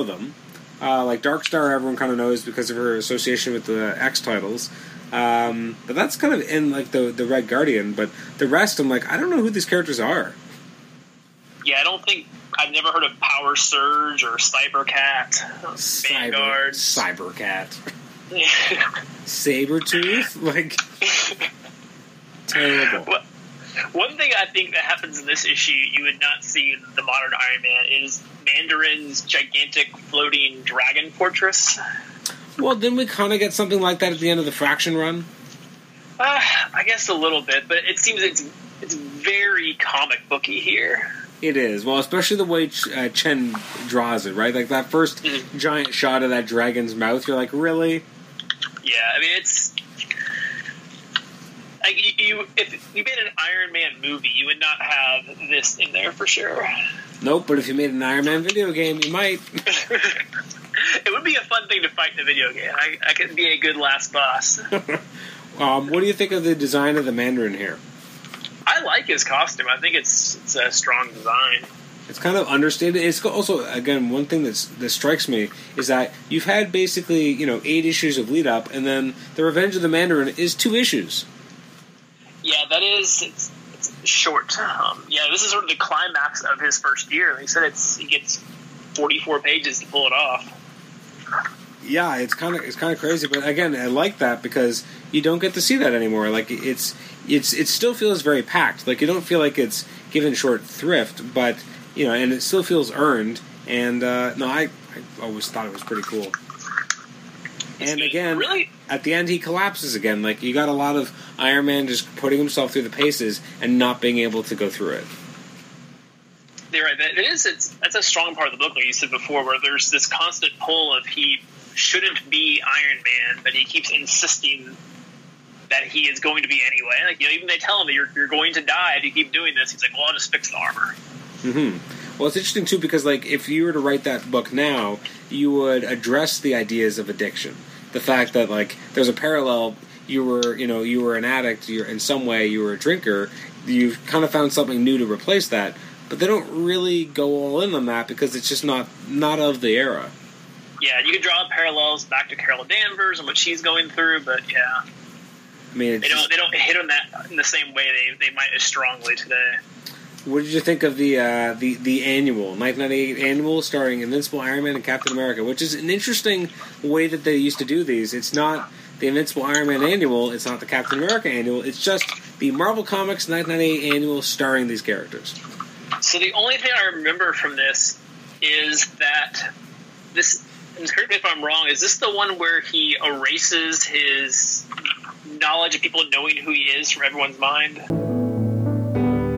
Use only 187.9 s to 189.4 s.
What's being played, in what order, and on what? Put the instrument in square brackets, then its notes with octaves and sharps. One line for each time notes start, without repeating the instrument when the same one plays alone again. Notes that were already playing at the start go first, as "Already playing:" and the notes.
Already playing: [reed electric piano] A2 E3 D4 [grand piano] A3 C#4
[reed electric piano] B3
A2
D4
[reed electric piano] D2 [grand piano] G3 B3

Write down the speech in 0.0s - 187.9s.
of them. Uh, like Darkstar, everyone kind of knows because of her association with the X titles. Um, but that's kind of in like the the Red Guardian. But the rest, I'm like, I don't know who these characters are. Yeah, I don't think I've never heard of Power Surge or Cybercat, Cyber, Vanguard. Cybercat, Sabretooth, like terrible. What- One thing I think that happens in this issue you would not see in the modern Iron Man is Mandarin's gigantic floating dragon fortress. Well, didn't we kind of get something like that at the end of the Fraction run? Uh, I guess a little bit, but it seems it's it's very comic booky here. It is well, especially the way Ch- uh, Chen draws it, right? Like that 1st Mhm. giant shot of that dragon's mouth. You're like, really? Yeah, I mean it's like you, you if you made an Iron Man movie, you would not have this in there for sure. Nope. But if you made an Iron Man video game, you might. it would be a fun thing to fight in a video game. I, I could be a good last boss. um, what do you think of the design of the Mandarin here? I like his costume. I think it's it's a strong design. It's kind of understated. It's also again one thing that's that strikes me is that you've had basically you know eight issues of lead up, and then the Revenge of the Mandarin is two issues. Yeah, that is it's, it's short. Um, yeah, this is sort of the climax of his first year. He said it's he gets forty four pages to pull it off. Yeah, it's kind of it's kind of crazy, but again, I like that because you don't get to see that anymore. Like it's it's it still feels very packed. Like you don't feel like it's given short thrift, but you know, and it still feels earned. And uh, no, I I always thought it was pretty cool. And again, really, at the end he collapses again. Like you got a lot of Iron Man just putting himself through the paces and not being able to go through it. You're right. That it is. It's that's a strong part of the book, like you said before, where there's this constant pull of he shouldn't be Iron Man, but he keeps insisting that he is going to be anyway. Like you know, even they tell him that you're you're going to die if you keep doing this. He's like, well, I'll just fix the armor. Hmm Well, it's interesting too because like if you were to write that book now, you would address the ideas of addiction. The fact that like there's a parallel. You were you know you were an addict. You're in some way you were a drinker. You've kind of found something new to replace that, but they don't really go all in on that because it's just not not of the era. Yeah, you could draw parallels back to Carol Danvers and what she's going through, but yeah, I mean, it's they don't just- they don't hit on that in the same way they they might as strongly today. What did you think of the uh, the the annual 1998 annual starring Invincible Iron Man and Captain America, which is an interesting way that they used to do these. It's not the Invincible Iron Man annual. It's not the Captain America annual. It's just the Marvel Comics 1998 annual starring these characters. So the only thing I remember from this is that this. And correct me if I'm wrong. Is this the one where he erases his knowledge of people knowing who he is from everyone's mind?